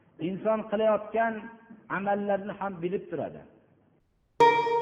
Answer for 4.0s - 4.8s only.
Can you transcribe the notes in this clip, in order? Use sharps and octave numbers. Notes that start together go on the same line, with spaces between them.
A#4